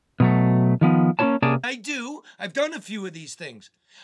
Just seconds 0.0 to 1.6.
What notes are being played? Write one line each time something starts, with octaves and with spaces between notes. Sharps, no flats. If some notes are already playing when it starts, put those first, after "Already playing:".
B2 F#3 A3
D#3 F3 B3
A#3 C#4 E4 F#4 C#5 A5
C3 A#3 C#4 G#4 D5 A5